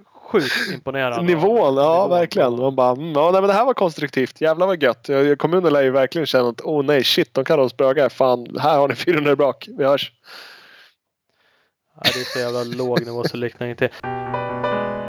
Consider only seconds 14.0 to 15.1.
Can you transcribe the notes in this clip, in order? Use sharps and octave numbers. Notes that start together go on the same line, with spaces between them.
B2 G4
B2
B4 D5
B2
B4 D5
G#3